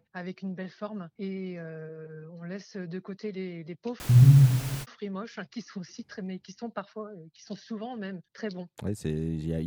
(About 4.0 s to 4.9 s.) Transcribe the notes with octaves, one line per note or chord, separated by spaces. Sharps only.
B2
C#3